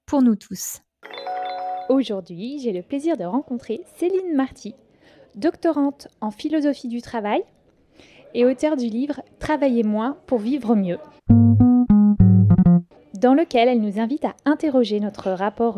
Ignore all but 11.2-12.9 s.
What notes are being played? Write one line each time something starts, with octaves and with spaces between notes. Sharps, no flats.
G#2 A#3
B3
G#3
G#2 F#3
F3
F#3
F3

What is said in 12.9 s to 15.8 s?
dans lequel elle nous invite à interroger notre rapport